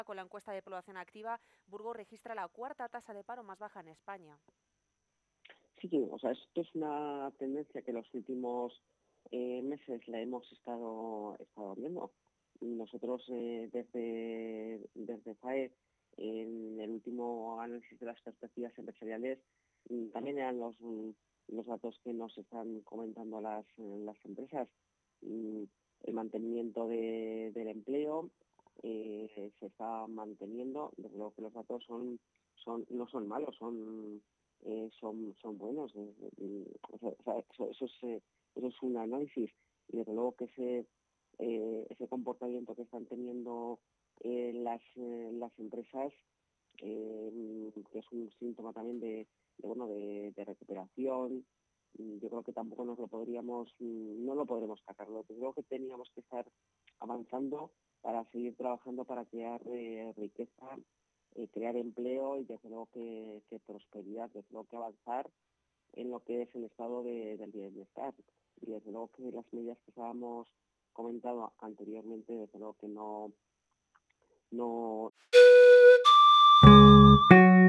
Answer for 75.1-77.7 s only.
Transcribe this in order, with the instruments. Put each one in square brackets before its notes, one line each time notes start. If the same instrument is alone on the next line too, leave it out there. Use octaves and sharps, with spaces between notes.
[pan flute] B4
D6
[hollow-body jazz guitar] C#2 G#3
F#3 F#4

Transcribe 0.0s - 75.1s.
con la encuesta de población activa. Burgos registra la cuarta tasa de paro más baja en España. Sí, o sea, esto es una tendencia que en los últimos eh, meses la hemos estado, estado viendo. Nosotros eh, desde, desde FAE, en el último análisis de las perspectivas empresariales, mm, también eran los, mm, los datos que nos están comentando las, las empresas. Mm, el mantenimiento de, del empleo eh, se está manteniendo. Desde luego que los datos son, son no son malos, son eh, son, son buenos. eso, es, eh, eso es un análisis y desde luego que ese, ese comportamiento que están teniendo las, las empresas que es un síntoma también de, bueno de, recuperación yo creo que tampoco nos lo podríamos no lo podremos sacarlo creo que teníamos que estar avanzando para seguir trabajando para crear riqueza eh, crear empleo y desde luego que, prosperidad, desde luego que avanzar en lo que es el estado de, del bienestar. Y desde luego que las medidas que estábamos comentado anteriormente, desde luego que no, no,